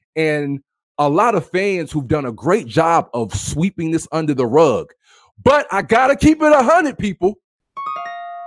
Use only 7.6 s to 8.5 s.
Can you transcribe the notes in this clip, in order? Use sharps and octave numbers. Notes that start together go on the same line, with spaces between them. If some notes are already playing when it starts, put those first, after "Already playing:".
C#6
D#6
F5
A#6